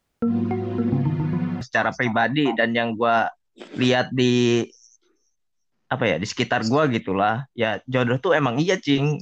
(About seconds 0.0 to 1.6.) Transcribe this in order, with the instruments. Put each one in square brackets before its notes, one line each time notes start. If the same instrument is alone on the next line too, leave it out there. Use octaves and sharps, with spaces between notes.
[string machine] G#2 F#3 B3 F4 [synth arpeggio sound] A#3
[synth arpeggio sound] F#4
A#3
C#3
D#3
D#3
F3